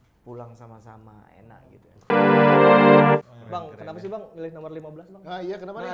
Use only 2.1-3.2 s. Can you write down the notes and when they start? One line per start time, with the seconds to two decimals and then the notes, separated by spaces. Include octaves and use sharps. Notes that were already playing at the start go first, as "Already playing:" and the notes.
Already playing: D3 G3 A#3 D4 B4
2.50 C5